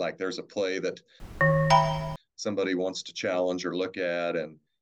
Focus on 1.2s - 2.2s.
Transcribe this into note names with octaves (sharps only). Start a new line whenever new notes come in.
D#3
E5 G5 A#5 B5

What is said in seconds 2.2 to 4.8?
somebody wants to challenge or look at, and